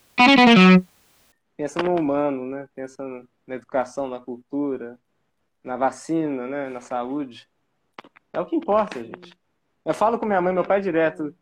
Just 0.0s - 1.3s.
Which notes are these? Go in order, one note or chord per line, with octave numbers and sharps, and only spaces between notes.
B3
C#4
B3
A#3
F#3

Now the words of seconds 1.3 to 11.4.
pensa no humano, né? Pensa na educação, na cultura, na vacina, né? Na saúde. É o que importa, gente. Eu falo com minha mãe meu pai direto.